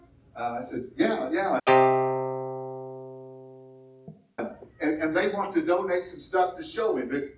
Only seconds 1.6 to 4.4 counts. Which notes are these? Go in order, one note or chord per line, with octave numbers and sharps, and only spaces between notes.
C3 G4 D#5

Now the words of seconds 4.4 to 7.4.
And, And, and they want to donate some stuff to Show Me